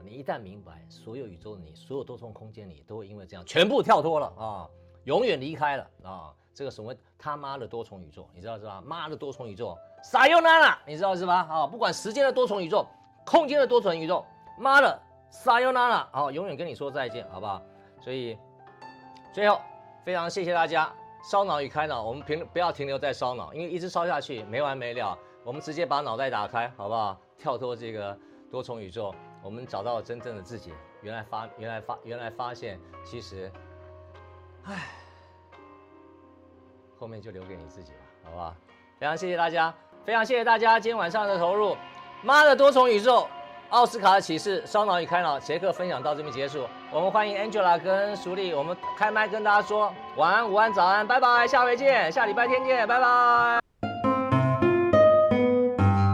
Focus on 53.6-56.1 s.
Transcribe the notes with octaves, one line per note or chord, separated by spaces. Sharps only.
F5
C4
C3
F4
D#5
B3
G2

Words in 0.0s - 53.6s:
你一旦明白，所有宇宙的你，所有多重空间你都会因为这样全部跳脱了啊，永远离开了啊！这个所谓他妈的多重宇宙，你知道是吧？妈的多重宇宙，撒由那拉，你知道是吧？啊，不管时间的多重宇宙，空间的多重宇宙，妈的！撒由那拉，好，永远跟你说再见，好不好？所以最后非常谢谢大家，烧脑与开脑，我们平不要停留在烧脑，因为一直烧下去没完没了。我们直接把脑袋打开，好不好？跳脱这个多重宇宙，我们找到真正的自己。原来发，原来发，原来发现，其实，唉，后面就留给你自己吧，好不好？非常谢谢大家，非常谢谢大家今天晚上的投入。妈的多重宇宙！奥斯卡的启示，烧脑与开脑，杰克分享到这边结束。我们欢迎 Angela 跟淑丽，我们开麦跟大家说晚安、午安、早安，拜拜，下回见，下礼拜天见，拜拜。